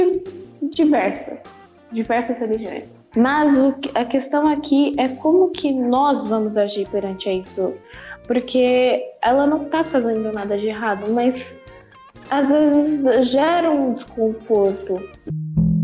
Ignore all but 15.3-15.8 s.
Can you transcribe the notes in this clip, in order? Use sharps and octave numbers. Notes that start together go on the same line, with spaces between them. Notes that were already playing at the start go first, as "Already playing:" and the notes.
Already playing: D#3
B1 E3 G#3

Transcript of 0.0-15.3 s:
diversa, diversas religiões. Mas o, a questão aqui é como que nós vamos agir perante isso, porque ela não tá fazendo nada de errado, mas às vezes gera um desconforto,